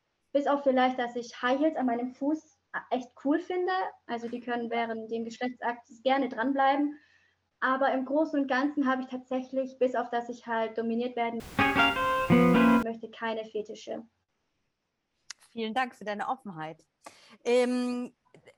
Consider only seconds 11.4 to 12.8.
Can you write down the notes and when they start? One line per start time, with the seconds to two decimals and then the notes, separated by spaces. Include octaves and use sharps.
11.59 C#4 G4 G#4 C#5
11.76 C#4 G4 A#4 F5
11.96 C5
12.30 F3 B3
12.54 A#3 C#4 E4 B4 C5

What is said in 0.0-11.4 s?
Bis auf vielleicht, dass ich High Heels an meinem Fuß echt cool finde. Also die können während dem Geschlechtsakt gerne dranbleiben. Aber im Großen und Ganzen habe ich tatsächlich, bis auf dass ich halt dominiert werden